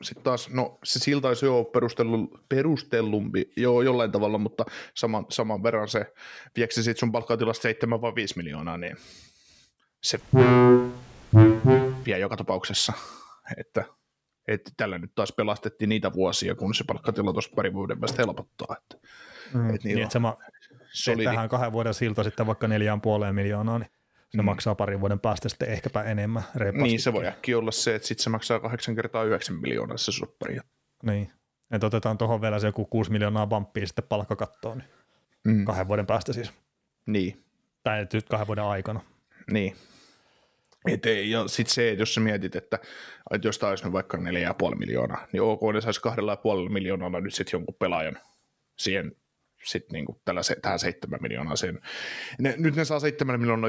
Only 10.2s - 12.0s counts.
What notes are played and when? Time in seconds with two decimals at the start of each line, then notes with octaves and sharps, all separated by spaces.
10.33 C3
10.40 B2
11.33 A2
11.64 C3